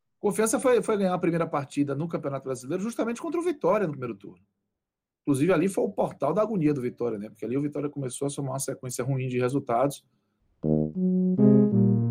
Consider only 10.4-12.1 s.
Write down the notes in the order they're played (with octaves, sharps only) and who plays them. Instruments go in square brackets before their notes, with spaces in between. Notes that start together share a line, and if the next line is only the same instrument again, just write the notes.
[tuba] D#2
F#3
[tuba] C3 [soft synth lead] G#3
[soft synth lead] A#2 [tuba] G3